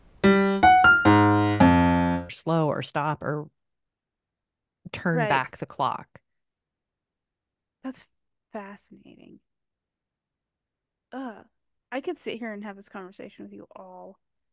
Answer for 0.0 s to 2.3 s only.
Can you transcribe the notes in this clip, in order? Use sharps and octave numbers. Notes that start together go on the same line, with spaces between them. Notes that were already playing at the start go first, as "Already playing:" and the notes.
G3
F#5
F6
G#2
F2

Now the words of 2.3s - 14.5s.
slow or stop or turn right. back the clock. That's fascinating. Uh, I could sit here and have this conversation with you all